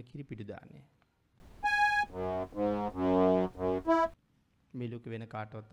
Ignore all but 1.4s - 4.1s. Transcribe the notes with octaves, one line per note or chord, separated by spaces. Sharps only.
G#5
F#2
G#2
F#2
F#2
E4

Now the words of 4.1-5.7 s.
මේ ලෝකෙ වෙන කාටවත්